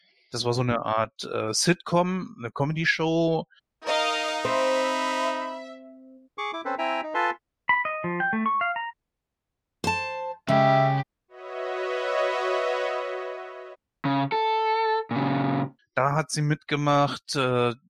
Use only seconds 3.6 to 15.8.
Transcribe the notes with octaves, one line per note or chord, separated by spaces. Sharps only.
D#4 A#4 D#5 F5
C4 E5 B5
G#4 C#6 D6
E4 D6
C4 C#4 A4 B4 C5
C4 E4 E5 G5 G#5 A#5
D#4
F4 A4 B4 G#5 A5 C6
B5
D#5
F3
G5
A3
C#6
F5
A#5
C5 A5
C#3 G#3 G4 E5
F#4 B4 C#5 D#5 E5
C#3
A4
A#2 C#3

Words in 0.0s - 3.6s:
Das war so eine Art äh, Sitcom, eine Comedy-Show.